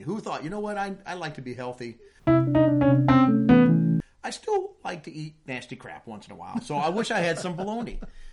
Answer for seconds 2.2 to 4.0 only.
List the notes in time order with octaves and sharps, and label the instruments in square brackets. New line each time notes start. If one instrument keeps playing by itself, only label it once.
[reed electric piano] C3 [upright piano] E4
[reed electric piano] D4
[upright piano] D#4
[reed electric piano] D4
[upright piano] C#4
[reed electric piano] C3
[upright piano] C4 [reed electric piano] C#4
[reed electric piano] A3
[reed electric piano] E3 [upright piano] B3
[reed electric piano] E3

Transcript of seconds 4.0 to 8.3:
I still like to eat nasty crap once in a while. So I wish I had some bologna.